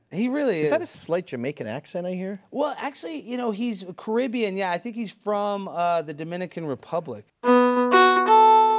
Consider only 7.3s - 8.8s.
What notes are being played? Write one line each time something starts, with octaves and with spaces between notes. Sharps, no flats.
B3
F#4
A4